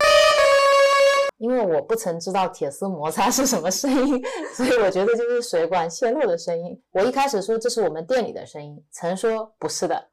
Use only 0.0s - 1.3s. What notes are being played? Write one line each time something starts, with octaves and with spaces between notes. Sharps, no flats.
D5 D#5
C#5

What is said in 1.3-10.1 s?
因为我不曾知道铁丝摩擦是什么声音，所以我觉得就是水管泄漏的声音。我一开始说这是我们店里的声音，曾说不是的。